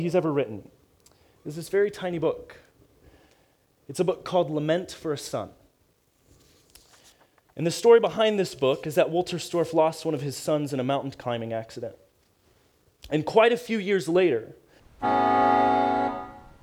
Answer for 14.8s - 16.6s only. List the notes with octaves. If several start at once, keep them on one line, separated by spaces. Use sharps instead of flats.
A2 C3 B3 C#4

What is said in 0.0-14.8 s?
he's ever written is this very tiny book. It's a book called Lament for a Son. And the story behind this book is that Wolterstorff lost one of his sons in a mountain climbing accident. And quite a few years later,